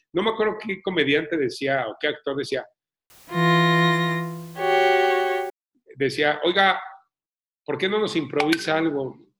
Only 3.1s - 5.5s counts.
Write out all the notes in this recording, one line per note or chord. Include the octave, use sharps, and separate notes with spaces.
E3 F4 A#6
F#4 G4 C#5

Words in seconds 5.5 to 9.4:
Decía, oiga, ¿por qué no nos improvisa algo?